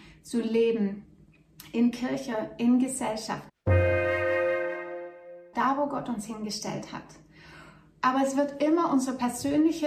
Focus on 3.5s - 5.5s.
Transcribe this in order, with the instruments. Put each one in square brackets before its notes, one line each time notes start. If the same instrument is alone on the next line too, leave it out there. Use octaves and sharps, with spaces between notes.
[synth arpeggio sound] F#2 [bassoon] F3 [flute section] D#4 C5 D#5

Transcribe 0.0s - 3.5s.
zu leben. In Kirche, in Gesellschaft,